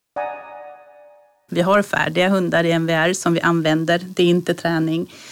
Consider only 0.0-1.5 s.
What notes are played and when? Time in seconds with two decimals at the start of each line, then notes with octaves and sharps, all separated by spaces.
0.16 D5 F#5 G#5 A#5 D#6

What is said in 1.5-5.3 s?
Vi har färdiga hundar i MVR som vi använder. Det är inte träning